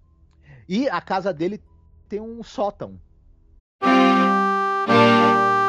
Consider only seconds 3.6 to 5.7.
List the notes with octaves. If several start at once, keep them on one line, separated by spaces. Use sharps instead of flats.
G3 C4 F4 G4
A#2 G3 A#3 D4 F4 G4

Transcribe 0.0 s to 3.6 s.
E a casa dele tem um sótão.